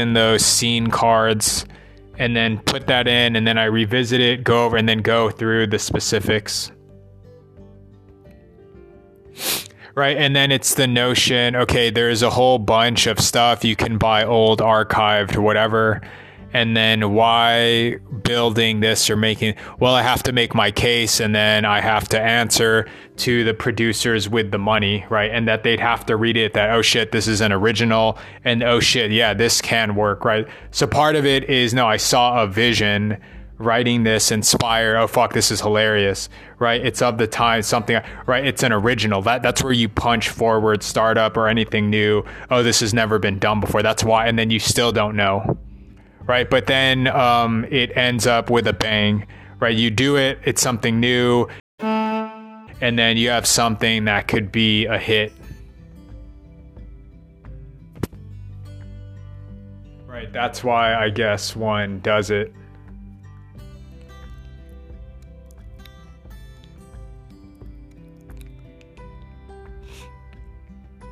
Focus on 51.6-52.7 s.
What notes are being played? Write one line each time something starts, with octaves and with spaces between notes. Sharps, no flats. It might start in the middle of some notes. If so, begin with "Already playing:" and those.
A3